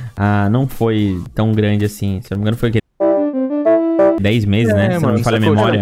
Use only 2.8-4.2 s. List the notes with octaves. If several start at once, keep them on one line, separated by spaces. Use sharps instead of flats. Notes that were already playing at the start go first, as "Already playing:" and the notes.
G3 E4
D4
C4
D4
A3 E4
G3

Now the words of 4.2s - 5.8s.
10 meses, né? Se não mano, me falha a memória.